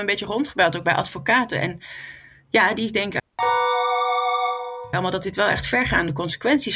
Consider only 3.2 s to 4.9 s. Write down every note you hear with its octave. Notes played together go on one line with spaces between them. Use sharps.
B4 F#5 A#5 D6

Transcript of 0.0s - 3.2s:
een beetje rondgebeld ook bij advocaten. En ja, die denken